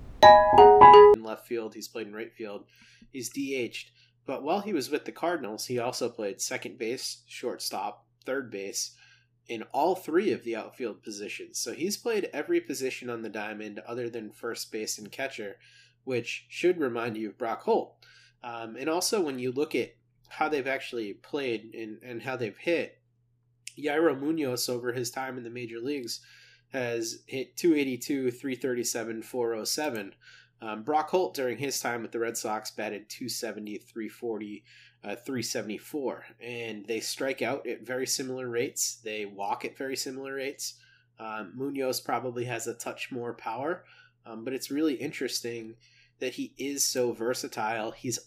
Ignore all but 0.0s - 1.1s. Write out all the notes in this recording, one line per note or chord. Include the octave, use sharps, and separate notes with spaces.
D#5 G#5 B5
G#5
G#4 F#5 A#5
G#5 B5
G#4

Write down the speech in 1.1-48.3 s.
in left field, he's played in right field, he's DH'd. But while he was with the Cardinals, he also played second base, shortstop, third base, in all three of the outfield positions. So he's played every position on the diamond other than first base and catcher, which should remind you of Brock Holt. Um, and also, when you look at how they've actually played and, and how they've hit, Yairo Munoz over his time in the major leagues has hit 282, 337, 407. Um, Brock Holt, during his time with the Red Sox, batted 270, 340, uh, 374. And they strike out at very similar rates. They walk at very similar rates. Um, Munoz probably has a touch more power, um, but it's really interesting that he is so versatile. He's